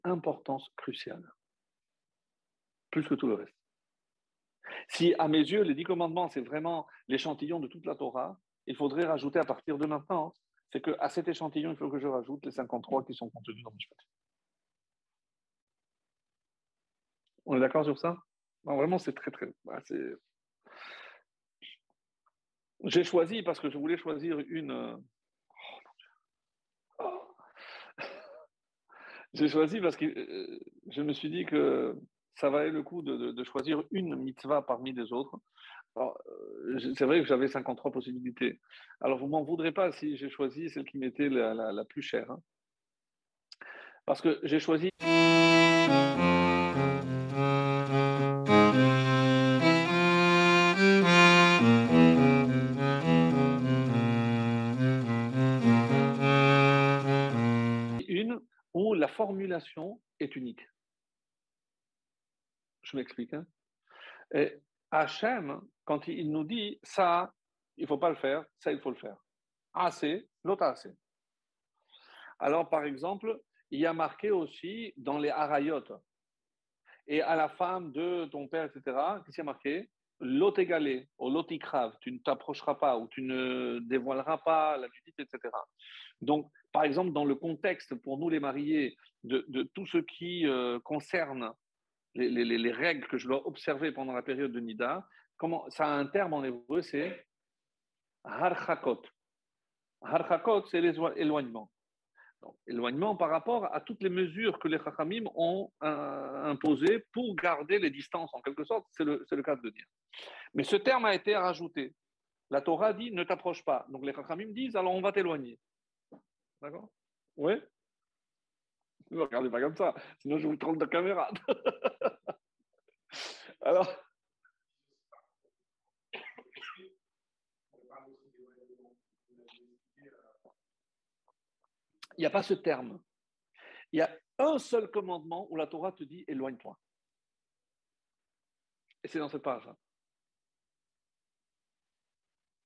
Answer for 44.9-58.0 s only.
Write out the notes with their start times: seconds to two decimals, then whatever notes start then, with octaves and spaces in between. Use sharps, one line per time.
45.04 E3 E4
45.90 C#3 C#4
46.19 F2 F3
46.77 C#3
47.05 C3
47.34 C#3
47.90 C#3
48.47 G#2 G#3
48.76 C3 C4
49.62 E3 E4
49.90 F3 F4
50.77 G3 G4
51.05 F3 F4
51.62 A#2 A#3
51.90 E2 E3
52.19 C#3
52.48 C3
52.77 C#3
53.05 E2 E3
53.34 C#3
53.62 C3
53.91 A#2
54.77 C3
55.06 A#2
55.34 C3
55.63 A#2 A#3
55.92 C#3
56.19 C#3
57.06 C#3
57.34 A#2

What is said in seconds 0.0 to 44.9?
importance cruciale, plus que tout le reste. Si, à mes yeux, les dix commandements, c'est vraiment l'échantillon de toute la Torah, il faudrait rajouter à partir de maintenant, c'est qu'à cet échantillon, il faut que je rajoute les 53 qui sont contenus dans Mishpat. On est d'accord sur ça? Vraiment, c'est très, très. Bah, J'ai choisi parce que je voulais choisir une. Euh, oh, J'ai choisi parce que euh, je me suis dit que ça valait le coup de, choisir une mitzvah parmi les autres. Euh, c'est vrai que j'avais 53 possibilités. Alors, vous m'en voudrez pas si j'ai choisi celle qui m'était la, plus chère. Hein. Parce que j'ai choisi